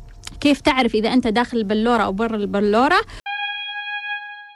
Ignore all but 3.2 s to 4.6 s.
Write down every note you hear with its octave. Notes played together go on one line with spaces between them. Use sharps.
G#5